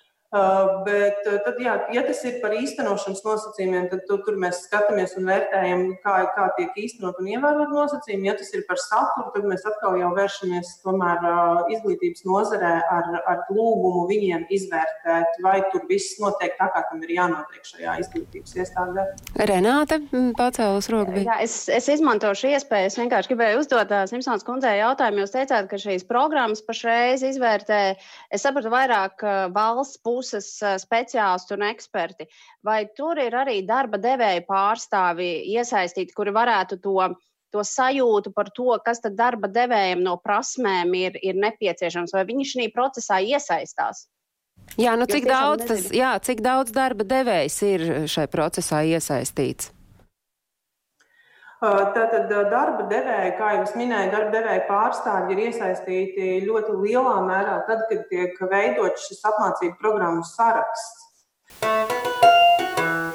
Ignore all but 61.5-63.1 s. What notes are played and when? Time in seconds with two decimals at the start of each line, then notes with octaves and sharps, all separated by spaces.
61.62 A3
61.90 B3
62.05 B4
62.23 F5
62.59 F#4
62.77 E3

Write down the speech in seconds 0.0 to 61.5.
Uh, bet uh, tad, jā, ja tas ir par īstenošanas nosacījumiem, tad tu, tur mēs skatāmies un vērtējam, kā, kā tiek īstenot un ievērot nosacījumi. Ja tas ir par saturu, tad mēs atkal jau vēršamies tomēr uh, izglītības nozarē ar, ar lūgumu viņiem izvērtēt, vai tur viss notiek tā, kā tam ir jānotiek šajā izglītības iestādē. Renāte pacēlus roku. Jā, es, es izmantošu iespēju. Es vienkārši gribēju uzdot Simpsons kundzei jautājumu. Jūs teicāt, ka šīs programmas pašreiz izvērtē, es sapratu, vairāk valsts puses puses speciālisti un eksperti, vai tur ir arī darba devēja pārstāvi iesaistīti, kuri varētu to, to sajūtu par to, kas tad darba devējiem no prasmēm ir, ir nepieciešams, vai viņi šī procesā iesaistās? Jā, nu cik daudz, tas, jā, cik daudz darba devējs ir šai procesā iesaistīts? Tātad darba devēja, kā jau minēju, darba devēja pārstāvji ir iesaistīti ļoti lielā mērā tad, kad tiek veidots šis apmācību programmu saraksts.